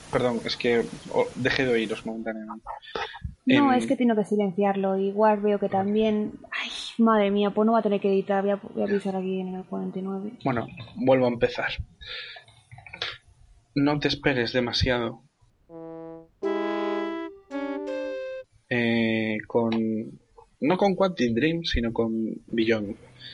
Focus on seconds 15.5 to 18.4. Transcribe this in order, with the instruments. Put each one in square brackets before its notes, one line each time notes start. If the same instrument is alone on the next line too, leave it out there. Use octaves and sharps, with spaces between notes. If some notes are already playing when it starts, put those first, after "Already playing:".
[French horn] E3
[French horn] G#3 [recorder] E4 [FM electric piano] G4
[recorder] C#4 [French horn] D4
[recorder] C5